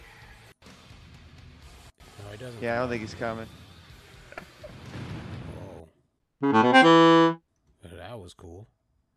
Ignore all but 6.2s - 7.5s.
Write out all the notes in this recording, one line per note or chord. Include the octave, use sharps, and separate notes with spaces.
C#3
A2
B2
C4
E3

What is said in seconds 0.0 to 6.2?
No, he doesn't. Yeah, I don't think he's coming. Oh,